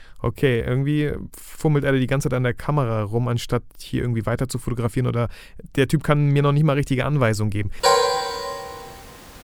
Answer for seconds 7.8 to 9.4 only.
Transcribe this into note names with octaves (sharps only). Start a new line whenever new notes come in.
A#4 B4 C#5 G5 C6